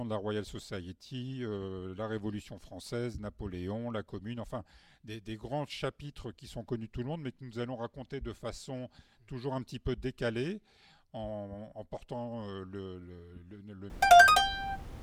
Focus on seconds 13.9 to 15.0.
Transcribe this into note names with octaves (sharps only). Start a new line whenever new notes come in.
G5
F5
G6
D#6
G5